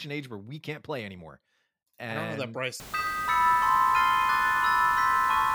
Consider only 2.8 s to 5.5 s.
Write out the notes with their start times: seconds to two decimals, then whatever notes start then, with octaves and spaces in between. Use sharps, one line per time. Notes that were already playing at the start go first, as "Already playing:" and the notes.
2.94 D#6 G6 B6 E7
3.28 B5 E6 A6 C#7
3.62 A5 C6 E6 A6
3.95 F6 A6 C7 D#7 G7
4.29 D6 F#6 A6
4.62 B5 E6 A6
4.97 C6 E6 G6 B6
5.29 A5 C#6 F6 A#6 D#7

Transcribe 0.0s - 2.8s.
an age where we can't play anymore. And I don't know that Bryce